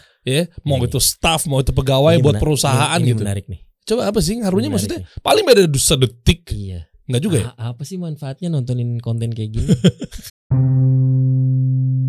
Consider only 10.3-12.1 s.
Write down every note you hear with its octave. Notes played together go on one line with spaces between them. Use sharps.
C3 C4